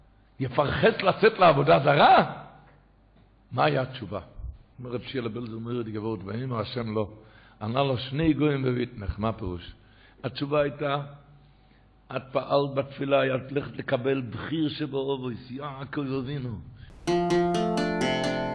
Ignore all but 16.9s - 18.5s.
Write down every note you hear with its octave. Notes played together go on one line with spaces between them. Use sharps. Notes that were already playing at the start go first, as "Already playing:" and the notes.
F3
F3
A3
D4
C3
D4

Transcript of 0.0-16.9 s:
יפרחס לצאת לעבודה זרה? מה היה התשובה? אומר רב שילה בלזר מרד גבורת, ואמר השם לא. ענה לו שני גויים בביטנך, מה פירוש? התשובה הייתה, את פעלת בתפילה, את הולכת לקבל בחיר שבאובויס, יעקב אבינו,